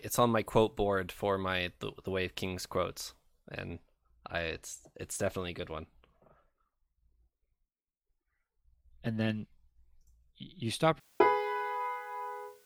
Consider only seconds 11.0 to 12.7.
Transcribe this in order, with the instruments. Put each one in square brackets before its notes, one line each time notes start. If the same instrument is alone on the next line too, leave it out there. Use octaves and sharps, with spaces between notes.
[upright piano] G#4 B4